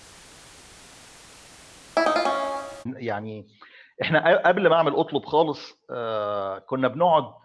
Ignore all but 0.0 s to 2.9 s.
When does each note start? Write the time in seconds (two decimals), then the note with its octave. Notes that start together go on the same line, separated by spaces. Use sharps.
1.97 E4
2.06 D#4
2.16 F4
2.25 C#4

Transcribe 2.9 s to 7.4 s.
يعني إحنا قبل ما أعمل أطلب خالص آه كنا بنقعد